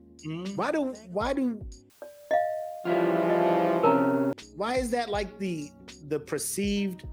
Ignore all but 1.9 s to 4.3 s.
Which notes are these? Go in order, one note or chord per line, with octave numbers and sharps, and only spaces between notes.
D5
D#5 F5
C#3 E3 F3 G3 E4 F4
D#5
C3 C#4 A#4 A5 A#5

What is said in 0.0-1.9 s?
Mhm. why do why do